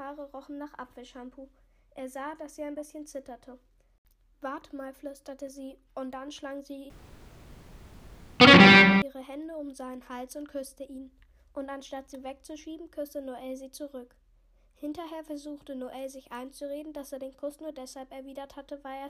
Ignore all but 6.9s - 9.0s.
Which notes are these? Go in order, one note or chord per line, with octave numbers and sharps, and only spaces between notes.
B3
C#4
F3
G3